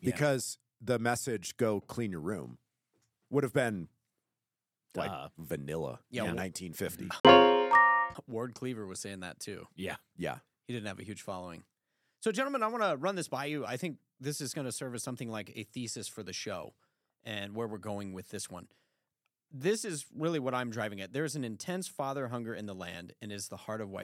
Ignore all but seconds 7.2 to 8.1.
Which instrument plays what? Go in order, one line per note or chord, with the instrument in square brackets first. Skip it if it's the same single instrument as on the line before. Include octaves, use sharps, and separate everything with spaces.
[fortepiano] C4 F4 C#5 [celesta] G#4 A#5 F#7
[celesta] A#5 D6 A#6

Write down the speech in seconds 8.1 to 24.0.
Ward Cleaver was saying that too. Yeah. yeah, He didn't have a huge following. So, gentlemen, I want to run this by you. I think this is going to serve as something like a thesis for the show and where we're going with this one. This is really what I'm driving at. There's an intense father hunger in the land and is the heart of why